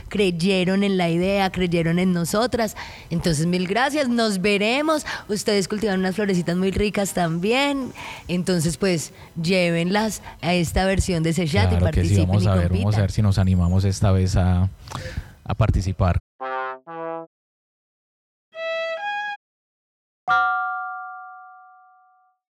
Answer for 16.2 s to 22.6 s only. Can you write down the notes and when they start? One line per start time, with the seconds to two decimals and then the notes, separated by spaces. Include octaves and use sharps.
16.41 C3
16.88 E3
18.55 E5
19.00 G#5
20.28 F#5 D6 F6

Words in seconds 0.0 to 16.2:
Creyeron en la idea, creyeron en nosotras. Entonces mil gracias, nos veremos. Ustedes cultivan unas florecitas muy ricas también. Entonces pues llévenlas a esta versión de Sechat y que sí, participen vamos y a ver, vamos a ver si nos animamos esta vez a, a participar